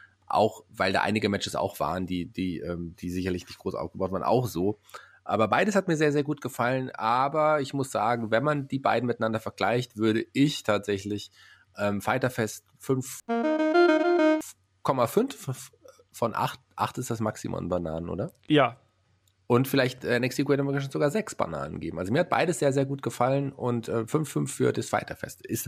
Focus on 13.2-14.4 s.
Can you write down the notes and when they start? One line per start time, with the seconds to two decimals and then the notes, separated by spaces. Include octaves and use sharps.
13.29 A#3
13.43 D#4
13.59 D#4
13.74 F4
13.88 D#4
13.99 D#4
14.03 F4
14.19 D#4